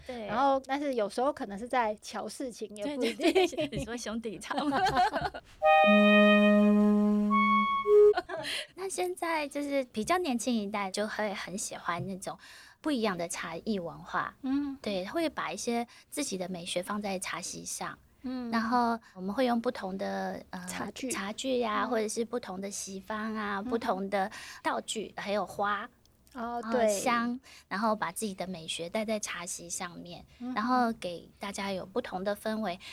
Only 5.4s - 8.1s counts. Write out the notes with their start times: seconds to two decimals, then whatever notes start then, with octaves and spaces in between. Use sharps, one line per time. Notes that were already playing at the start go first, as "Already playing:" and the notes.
5.62 D#5 G5
5.86 G#3
7.31 C#6
7.86 G#4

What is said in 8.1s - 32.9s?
那现在就是比较年轻一代就会很喜欢那种不一样的茶艺文化。嗯，对，会把一些自己的美学放在茶席上。嗯，然后我们会用不同的呃茶具、茶具呀，或者是不同的席方啊，不同的道具，还有花哦，对，香，然后把自己的美学带在茶席上面，然后给大家有不同的氛围。